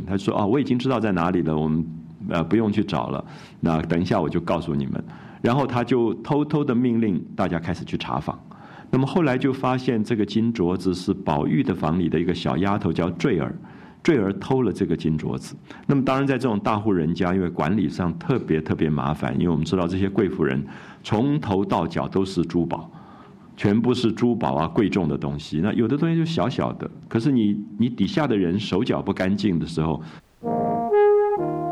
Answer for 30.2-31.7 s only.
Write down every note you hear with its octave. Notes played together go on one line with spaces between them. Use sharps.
A#1 G#2 D#3 A#3
G#4
D#2 D#3 F4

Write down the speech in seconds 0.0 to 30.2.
他说：“哦，我已经知道在哪里了，我们呃不用去找了。那等一下我就告诉你们。”然后他就偷偷的命令大家开始去查访。那么后来就发现这个金镯子是宝玉的房里的一个小丫头叫坠儿，坠儿偷了这个金镯子。那么当然在这种大户人家，因为管理上特别特别麻烦，因为我们知道这些贵妇人从头到脚都是珠宝。全部是珠宝啊，贵重的东西。那有的东西就小小的，可是你你底下的人手脚不干净的时候，